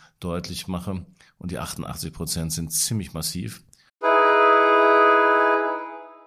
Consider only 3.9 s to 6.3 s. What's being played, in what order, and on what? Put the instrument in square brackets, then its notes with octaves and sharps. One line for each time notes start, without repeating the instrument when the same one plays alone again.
[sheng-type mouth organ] D#4 E4 G#4 B4